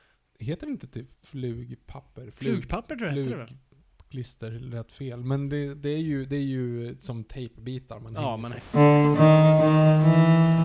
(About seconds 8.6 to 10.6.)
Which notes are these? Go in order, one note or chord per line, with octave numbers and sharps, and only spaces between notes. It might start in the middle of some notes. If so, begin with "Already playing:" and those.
D3
D#3
D#3
E3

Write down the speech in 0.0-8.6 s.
Heter det inte till flugpapper? Flug- Flugpapper tror jag heter det väl? Flugklister lät fel. Men det, det, är ju, det är ju som tejpbitar man Ja, hänger man från